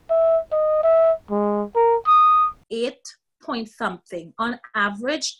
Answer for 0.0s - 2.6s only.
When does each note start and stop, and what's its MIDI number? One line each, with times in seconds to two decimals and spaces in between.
0.10 0.39 76
0.52 0.79 75
0.83 1.12 76
1.31 1.64 56
1.76 1.96 70
2.07 2.48 87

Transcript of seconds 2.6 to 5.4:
8 point something. On average